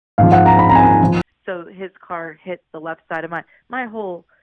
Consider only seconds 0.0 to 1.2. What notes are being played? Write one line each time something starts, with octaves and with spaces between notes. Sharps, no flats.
G#2 F3 F5
F#5
A#5
B5
A#5
G#5
A#5
F3